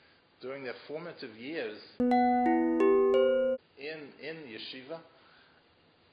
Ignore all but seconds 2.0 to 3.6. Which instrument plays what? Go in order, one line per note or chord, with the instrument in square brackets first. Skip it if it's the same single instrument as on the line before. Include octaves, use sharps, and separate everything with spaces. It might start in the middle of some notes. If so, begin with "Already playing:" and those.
Already playing: [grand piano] B3
[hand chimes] F#5
E4
G4
C5